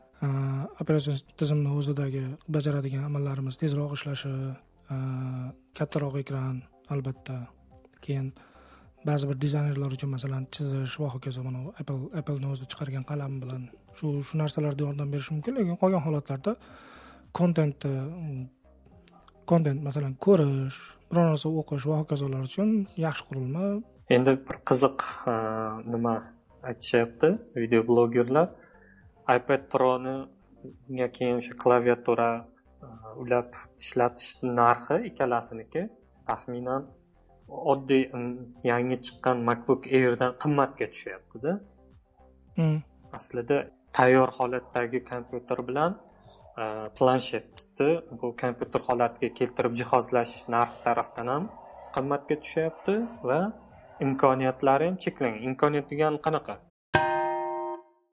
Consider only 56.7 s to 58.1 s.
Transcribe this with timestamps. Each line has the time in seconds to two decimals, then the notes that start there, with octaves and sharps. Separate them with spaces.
56.95 F4 D#5 G5 A#5 G6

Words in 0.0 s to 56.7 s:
operatsion tizimni o'zidagi bajaradigan amallarimiz tezroq ishlashi kattaroq ekran albatta keyin ba'zi bir dizaynerlar uchun masalan chizish va hokazo mana apple appleni o'zi chiqargan qalam bilan shu shu narsalarda yordam berishi mumkin. Lekin qolgan holatlarda kontentni kontent e, masalan ko'rish biror narsa o'qish va hokazolar uchun yaxshi qurilma. Endi bir qiziq e, nima aytishyapti video blogerlar. ipad proni unga keyin o'sha klaviatura e, ulab ishlatish narxi ikkalasiniki taxminan oddiy yangi chiqqan macbook airdan qimmatga tushyaptida. Aslida tayyor holatdagi kompyuter bilan planshetni bu kompyuter holatiga keltirib jihozlash narx tarafdan ham qimmatga tushyapti va imkoniyatlari ham cheklangan imkoniyat degani qanaqa?